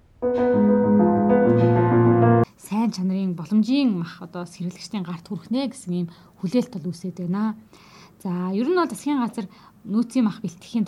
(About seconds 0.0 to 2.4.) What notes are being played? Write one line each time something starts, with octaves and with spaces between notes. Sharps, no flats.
B3
B3
G#2
B3
G#2
F3
G#2
B3
A#2
F3
F3
A#2
A#2
A#3